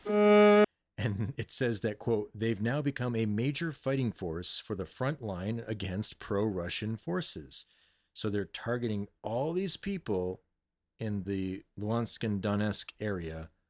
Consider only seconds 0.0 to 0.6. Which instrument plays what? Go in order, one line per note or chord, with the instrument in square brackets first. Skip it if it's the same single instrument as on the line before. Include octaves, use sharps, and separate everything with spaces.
[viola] G#3